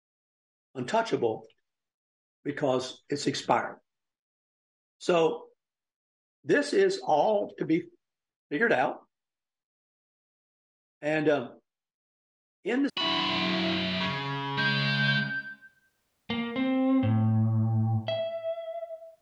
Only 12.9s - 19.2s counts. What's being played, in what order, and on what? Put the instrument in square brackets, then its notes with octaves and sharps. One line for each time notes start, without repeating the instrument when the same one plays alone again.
[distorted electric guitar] F#2 B5 [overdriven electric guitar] E4 F#4
[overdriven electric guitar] C#3
[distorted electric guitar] G#3 [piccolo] G6
[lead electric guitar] A#3
C4
A2
E5